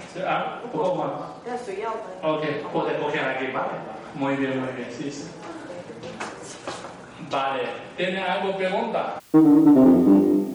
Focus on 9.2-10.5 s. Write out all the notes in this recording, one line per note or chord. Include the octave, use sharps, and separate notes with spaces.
D#3
D3
D#3
D3
C3
F2
F2
G2